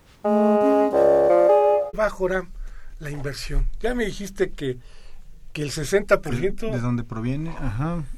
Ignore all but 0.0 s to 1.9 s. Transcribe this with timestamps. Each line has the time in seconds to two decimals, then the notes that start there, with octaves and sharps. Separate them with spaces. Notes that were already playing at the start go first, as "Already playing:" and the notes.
0.25 G#3 A3
0.62 C#4
0.92 C#2 D5
1.30 F3
1.49 G#4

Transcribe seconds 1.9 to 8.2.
va, Joram, la inversión? Ya me dijiste que, que el 60%, ¿De dónde proviene? Ajá.